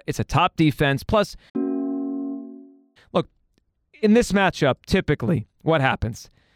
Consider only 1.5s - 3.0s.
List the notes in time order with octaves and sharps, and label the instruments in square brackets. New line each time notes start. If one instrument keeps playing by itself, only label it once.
[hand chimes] A#3 C#4 F#4